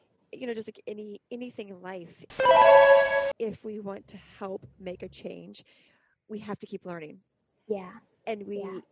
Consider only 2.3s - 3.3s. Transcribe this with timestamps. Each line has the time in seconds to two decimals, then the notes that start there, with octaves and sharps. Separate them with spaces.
2.40 C5
2.45 B5
2.51 E5
2.56 A5
2.62 C#5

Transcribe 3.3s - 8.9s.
If we want to help make a change, we have to keep learning. Yeah. And we yeah.